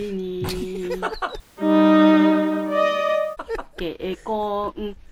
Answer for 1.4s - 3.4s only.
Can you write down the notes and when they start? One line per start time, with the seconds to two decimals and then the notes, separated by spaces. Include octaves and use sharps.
1.59 G3 D#4
2.71 D5 D#5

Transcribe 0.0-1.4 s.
人。